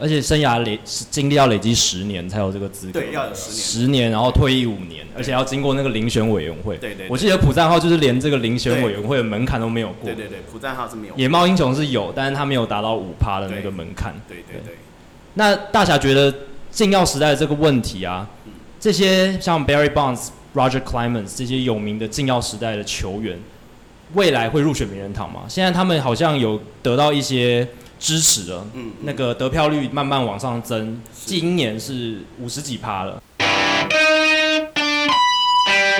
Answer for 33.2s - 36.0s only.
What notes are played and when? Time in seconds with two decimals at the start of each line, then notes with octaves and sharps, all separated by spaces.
33.40 G2 E3
33.91 D#4 D#5
34.77 D4
35.09 B5 C6
35.67 G3